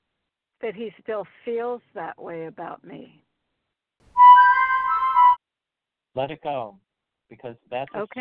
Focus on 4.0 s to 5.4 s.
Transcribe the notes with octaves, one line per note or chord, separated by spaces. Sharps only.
B5
G6
C6
E6
C6
B5